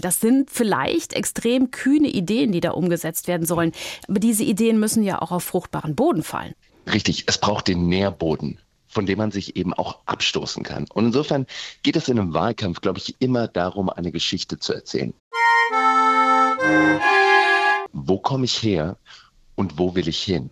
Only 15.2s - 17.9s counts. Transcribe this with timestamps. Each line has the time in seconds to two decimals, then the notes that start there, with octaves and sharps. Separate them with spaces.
15.34 A#4 C6
15.71 C4 A4
16.58 D#2 G#2 C5
17.00 F4 G4 G#5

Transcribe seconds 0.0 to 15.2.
Das sind vielleicht extrem kühne Ideen, die da umgesetzt werden sollen. Aber diese Ideen müssen ja auch auf fruchtbaren Boden fallen. Richtig, es braucht den Nährboden von dem man sich eben auch abstoßen kann. Und insofern geht es in einem Wahlkampf, glaube ich, immer darum, eine Geschichte zu erzählen.